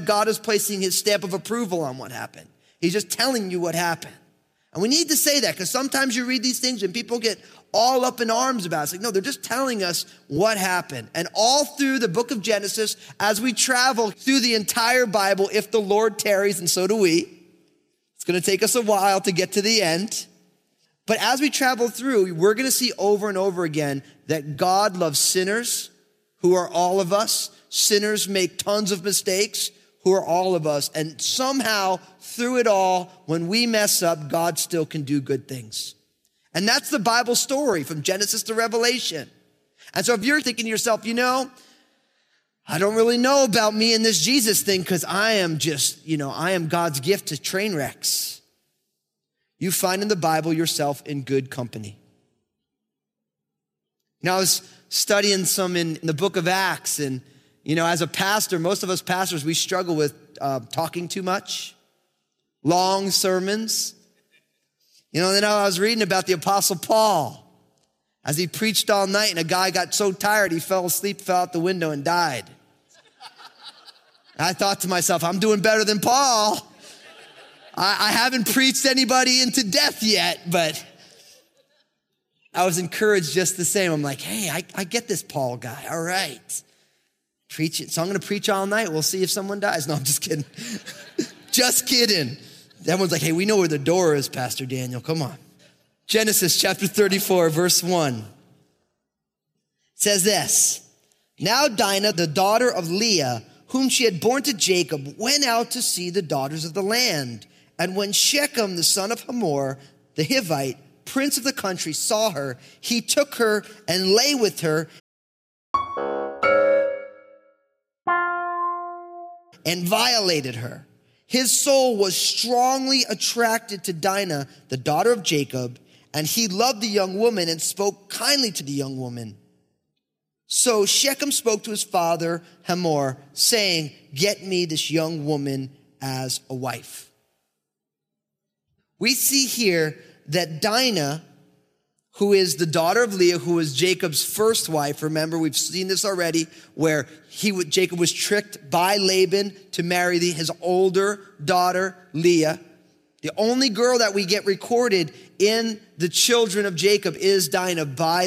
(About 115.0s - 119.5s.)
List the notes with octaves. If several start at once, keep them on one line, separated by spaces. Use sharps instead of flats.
C#6
C#2
G#2 C#5 E6 F6 C#7
F4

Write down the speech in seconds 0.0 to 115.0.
God is placing his stamp of approval on what happened. He's just telling you what happened. And we need to say that because sometimes you read these things and people get all up in arms about it. It's like, no, they're just telling us what happened. And all through the book of Genesis, as we travel through the entire Bible, if the Lord tarries, and so do we, it's going to take us a while to get to the end. But as we travel through, we're going to see over and over again that God loves sinners, who are all of us. Sinners make tons of mistakes, who are all of us. And somehow, through it all, when we mess up, God still can do good things. And that's the Bible story from Genesis to Revelation. And so if you're thinking to yourself, you know, I don't really know about me and this Jesus thing because I am just, you know, I am God's gift to train wrecks. You find in the Bible yourself in good company. Now, I was studying some in, the book of Acts, and, you know, as a pastor, most of us pastors, we struggle with uh, talking too much, long sermons. You know, then I was reading about the Apostle Paul as he preached all night, and a guy got so tired he fell asleep, fell out the window, and died. I thought to myself, I'm doing better than Paul. I, I haven't preached anybody into death yet, but I was encouraged just the same. I'm like, hey, I, I get this Paul guy. All right. Preach it. So I'm going to preach all night. We'll see if someone dies. No, I'm just kidding. just kidding. Everyone's like, hey, we know where the door is, Pastor Daniel. Come on. Genesis chapter 34, verse 1 says this Now Dinah, the daughter of Leah, whom she had borne to Jacob, went out to see the daughters of the land. And when Shechem, the son of Hamor, the Hivite, prince of the country, saw her, he took her and lay with her